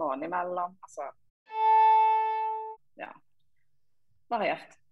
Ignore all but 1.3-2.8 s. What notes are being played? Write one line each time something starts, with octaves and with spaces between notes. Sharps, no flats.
A4 A5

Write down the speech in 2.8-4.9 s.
ja. Variert.